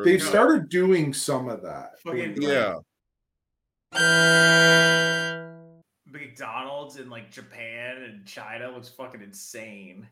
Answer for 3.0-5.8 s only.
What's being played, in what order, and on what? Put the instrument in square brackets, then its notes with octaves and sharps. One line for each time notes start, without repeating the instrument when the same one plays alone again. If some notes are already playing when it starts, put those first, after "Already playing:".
[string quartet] E3 B4 F6 G6